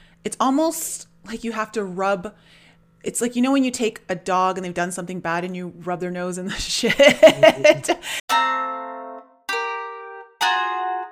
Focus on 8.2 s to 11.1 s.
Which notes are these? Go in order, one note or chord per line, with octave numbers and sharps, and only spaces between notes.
A3 C4 F5 A#5
G4 A#4
F4 F#4 G#4 A#5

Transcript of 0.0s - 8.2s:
it's almost like you have to rub. It's like, you know, when you take a dog and they've done something bad and you rub their nose in the mm-hmm. shit.